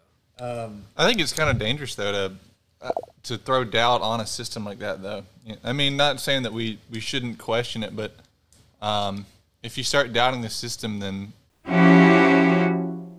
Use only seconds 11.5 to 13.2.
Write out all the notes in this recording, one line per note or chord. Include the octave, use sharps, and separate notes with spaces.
F3 C#4 E4 F#4 G4